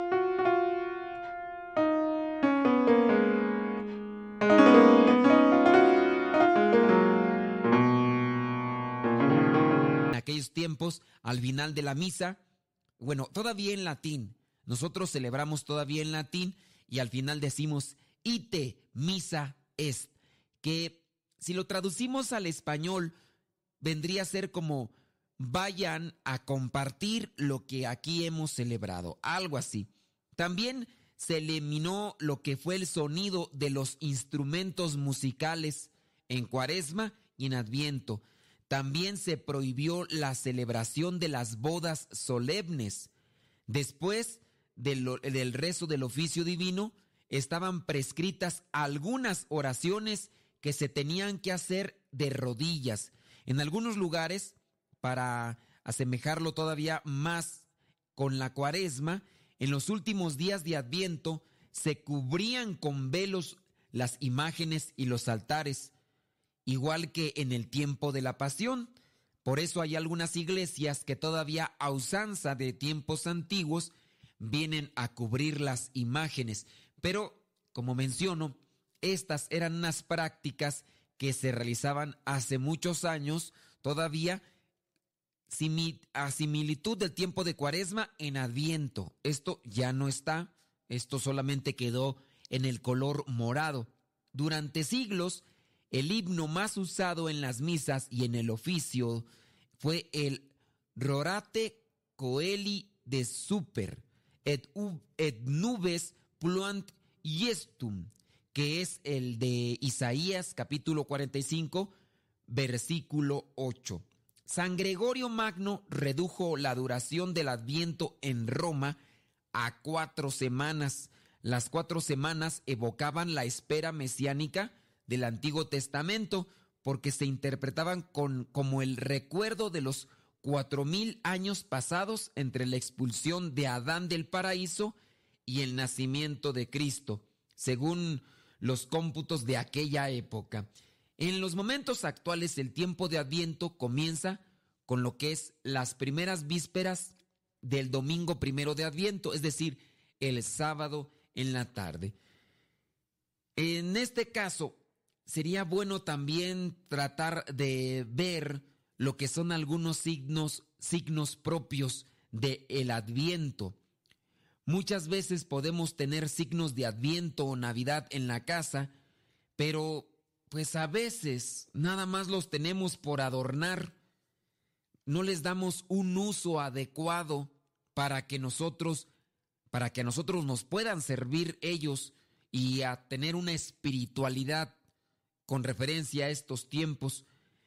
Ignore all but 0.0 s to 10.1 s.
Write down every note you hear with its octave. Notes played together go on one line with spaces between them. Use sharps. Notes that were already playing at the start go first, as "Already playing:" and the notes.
Already playing: F4
F#4
F#4
F4
D#4
C#4
B3
A#3
G#3
G#3
D#4
C#4
B3
A#3
B3
C#4
D#4
F4
F4
F#4
D#4
F4
G#3
A#3
G#3
F#3
A#2
B2
A#2
C#3
D#3
F3
D#3
C#3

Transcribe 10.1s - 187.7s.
aquellos tiempos, al final de la misa, bueno, todavía en latín, Nosotros celebramos todavía en latín y al final decimos ite misa est, que si lo traducimos al español vendría a ser como vayan a compartir lo que aquí hemos celebrado, algo así. También se eliminó lo que fue el sonido de los instrumentos musicales en cuaresma y en adviento. También se prohibió la celebración de las bodas solemnes. Después del, del rezo del oficio divino, estaban prescritas algunas oraciones que se tenían que hacer de rodillas. En algunos lugares, para asemejarlo todavía más con la cuaresma, en los últimos días de Adviento se cubrían con velos las imágenes y los altares, igual que en el tiempo de la pasión. Por eso hay algunas iglesias que todavía a usanza de tiempos antiguos vienen a cubrir las imágenes. Pero, como menciono, estas eran unas prácticas que se realizaban hace muchos años todavía a similitud del tiempo de cuaresma en adviento. Esto ya no está, esto solamente quedó en el color morado. Durante siglos, el himno más usado en las misas y en el oficio fue el Rorate Coeli de Super, et, nubes pluant yestum, que es el de Isaías capítulo 45, versículo 8. San Gregorio Magno redujo la duración del adviento en Roma a cuatro semanas. Las cuatro semanas evocaban la espera mesiánica del Antiguo Testamento porque se interpretaban como el recuerdo de los cuatro mil años pasados entre la expulsión de Adán del paraíso y el nacimiento de Cristo, según los cómputos de aquella época. En los momentos actuales el tiempo de Adviento comienza con lo que es las primeras vísperas del domingo primero de Adviento, es decir, el sábado en la tarde. En este caso, sería bueno también tratar de ver lo que son algunos signos, signos propios del el Adviento. Muchas veces podemos tener signos de Adviento o Navidad en la casa, pero pues a veces nada más los tenemos por adornar. No les damos un uso adecuado para que nosotros para que a nosotros nos puedan servir ellos y a tener una espiritualidad con referencia a estos tiempos.